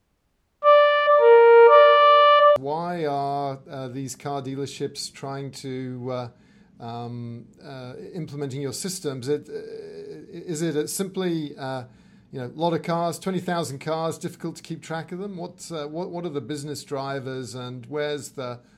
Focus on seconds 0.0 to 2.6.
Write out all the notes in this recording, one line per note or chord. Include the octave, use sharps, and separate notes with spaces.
D5
A#4
D5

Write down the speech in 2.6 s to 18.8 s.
Why are uh, these car dealerships trying to uh, um, uh, implementing your systems? It, uh, is it simply uh, you know a lot of cars, twenty thousand cars, difficult to keep track of them? What's uh, what what are the business drivers, and where's the